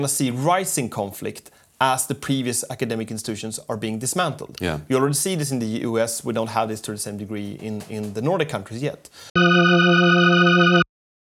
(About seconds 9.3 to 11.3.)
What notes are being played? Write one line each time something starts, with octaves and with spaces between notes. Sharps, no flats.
F3 D#6 F#6